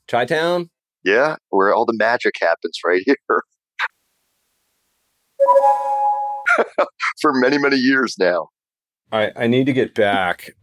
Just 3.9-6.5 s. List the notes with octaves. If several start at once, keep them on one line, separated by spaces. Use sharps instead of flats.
C#5
B5
C#5
G#5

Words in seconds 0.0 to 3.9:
Chi Town? Yeah, where all the magic happens right here